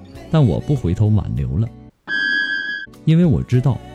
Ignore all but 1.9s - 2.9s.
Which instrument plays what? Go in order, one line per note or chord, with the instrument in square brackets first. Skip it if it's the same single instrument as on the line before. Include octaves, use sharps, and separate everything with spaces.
[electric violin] G6 G#6